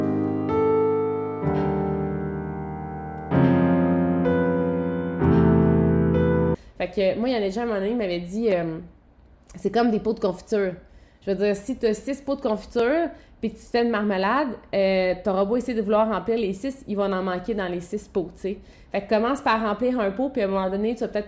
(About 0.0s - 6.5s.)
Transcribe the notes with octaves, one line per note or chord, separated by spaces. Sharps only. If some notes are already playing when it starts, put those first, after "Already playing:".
Already playing: G#2 D#3 G#3 C4 G4
A4
D#2 D3 G3
F#2 C#3 F3 G#3 C4
B4
E2 C3 E3 A3
B4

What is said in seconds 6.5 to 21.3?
Fait que moi, il y en a déjà un moment donné qui m'avait dit, euh, c'est comme des pots de confiture. Je veux dire, si tu as six pots de confiture, puis tu fais une marmelade, euh, t'auras beau essayer de vouloir remplir les six, il va en manquer dans les six pots, tu sais. Fait que commence par remplir un pot, puis à un moment donné, tu vas peut-être